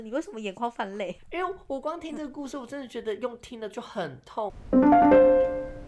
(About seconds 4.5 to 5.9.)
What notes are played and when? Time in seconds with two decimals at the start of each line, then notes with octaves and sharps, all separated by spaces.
4.73 C4
4.82 D4
4.92 F5
5.02 D4
5.11 C5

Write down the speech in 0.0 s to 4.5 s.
你为什么眼眶泛泪？因为我光听这个故事，我真的觉得用听的就很痛。